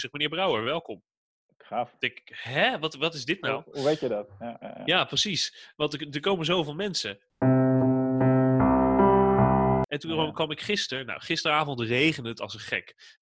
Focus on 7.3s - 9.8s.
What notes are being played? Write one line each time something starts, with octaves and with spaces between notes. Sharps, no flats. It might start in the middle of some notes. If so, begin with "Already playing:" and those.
C3
C3
C3
C2
G3
C2